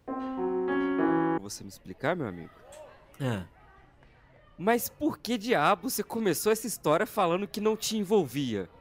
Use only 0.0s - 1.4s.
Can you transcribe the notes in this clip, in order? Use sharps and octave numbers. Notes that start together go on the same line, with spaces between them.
C4
F#3
C#4
E3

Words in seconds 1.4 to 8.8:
você me explicar, meu amigo. Ah. Mas por que diabo você começou essa história falando que não te envolvia?